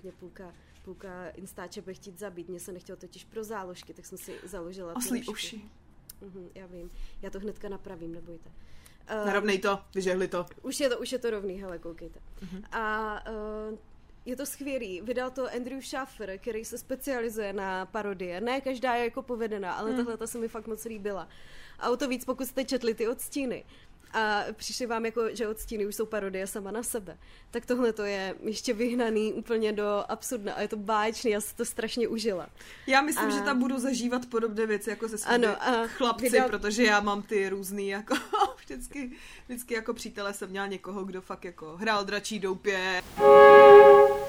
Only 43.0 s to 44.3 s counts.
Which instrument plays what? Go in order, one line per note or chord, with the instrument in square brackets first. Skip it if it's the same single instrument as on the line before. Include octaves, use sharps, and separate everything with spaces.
[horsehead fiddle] G#4 C#5